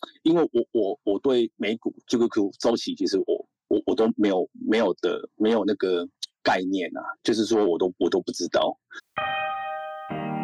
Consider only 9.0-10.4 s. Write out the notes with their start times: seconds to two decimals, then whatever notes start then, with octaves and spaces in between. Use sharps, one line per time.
9.18 D#5 G5
10.10 D#3 G3 A#3